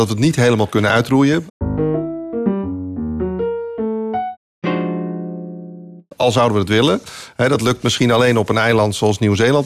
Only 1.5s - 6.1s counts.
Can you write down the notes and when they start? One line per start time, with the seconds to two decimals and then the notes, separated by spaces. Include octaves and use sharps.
1.61 G#1
1.78 D#3
1.94 E4
2.33 A#3
2.46 G3
2.63 F#2
2.96 D#2
3.20 F#3
3.39 A#4
3.78 A3
4.14 F#5
4.64 F3 G#3 D4 D#4 F#4 C5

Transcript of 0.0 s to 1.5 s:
dat we het niet helemaal kunnen uitroeien.